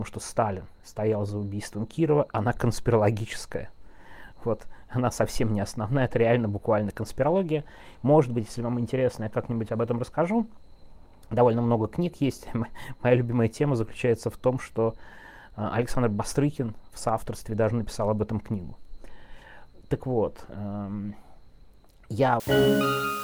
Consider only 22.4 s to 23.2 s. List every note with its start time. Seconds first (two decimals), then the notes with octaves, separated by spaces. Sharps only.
22.47 C2 C#3 G#3 F#6
22.81 D#6 F6